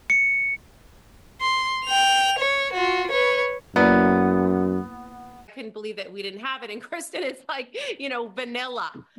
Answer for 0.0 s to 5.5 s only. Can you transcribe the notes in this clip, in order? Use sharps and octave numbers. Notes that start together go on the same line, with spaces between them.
C#7
C6
G5 F7
C#5
F4 F#4
B4 C#5
F#2 A#3 B3 E4 D5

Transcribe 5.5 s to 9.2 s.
couldn't believe that we didn't have it. And Kristen is like, you know, vanilla.